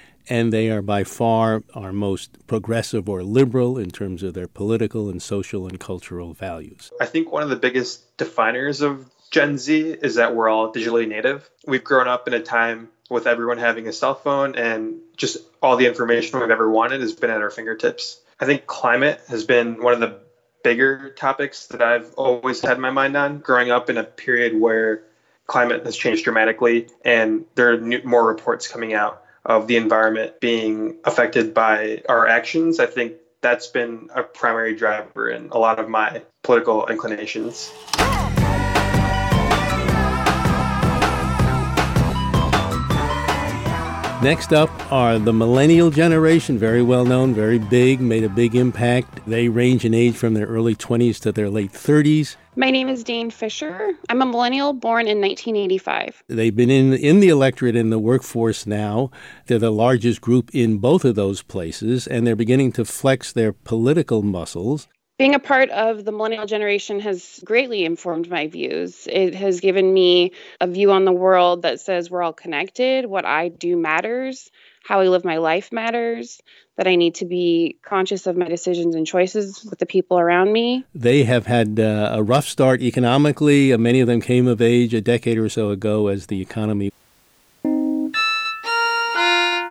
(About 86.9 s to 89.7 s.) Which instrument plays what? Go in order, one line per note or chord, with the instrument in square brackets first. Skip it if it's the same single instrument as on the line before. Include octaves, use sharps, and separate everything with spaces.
[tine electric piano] C4 D#4
[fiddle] E6 [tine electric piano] A6
[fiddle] A#4 F6
[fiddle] F4 [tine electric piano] A#5 F#6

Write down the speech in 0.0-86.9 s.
and they are by far our most progressive or liberal in terms of their political and social and cultural values. I think one of the biggest definers of Gen Z is that we're all digitally native. We've grown up in a time with everyone having a cell phone, and just all the information we've ever wanted has been at our fingertips. I think climate has been one of the bigger topics that I've always had my mind on. Growing up in a period where climate has changed dramatically, and there are new, more reports coming out of the environment being affected by our actions, I think that's been a primary driver in a lot of my political inclinations. Next up are the millennial generation, very well known, very big, made a big impact. They range in age from their early 20s to their late 30s. My name is Dane Fisher. I'm a millennial born in 1985. They've been in, in the electorate in the workforce now. They're the largest group in both of those places, and they're beginning to flex their political muscles. Being a part of the millennial generation has greatly informed my views. It has given me a view on the world that says we're all connected, what I do matters, how I live my life matters, that I need to be conscious of my decisions and choices with the people around me. They have had uh, a rough start economically. Uh, many of them came of age a decade or so ago as the economy